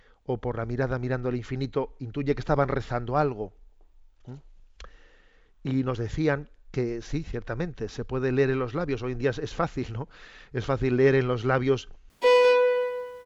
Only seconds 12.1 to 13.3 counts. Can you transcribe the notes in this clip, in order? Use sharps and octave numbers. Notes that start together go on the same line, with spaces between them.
B4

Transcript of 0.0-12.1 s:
o por la mirada mirando al infinito, intuye que estaban rezando algo. Y nos decían que sí, ciertamente, se puede leer en los labios. Hoy en día es fácil, ¿no? Es fácil leer en los labios